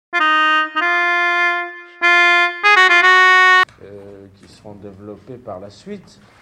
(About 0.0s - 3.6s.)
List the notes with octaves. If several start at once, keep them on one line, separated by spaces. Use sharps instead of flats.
F4
D#4
D#4
F4
F4
G#4
F#4
F4
F#4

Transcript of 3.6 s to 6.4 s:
euh, qui seront développées par la suite.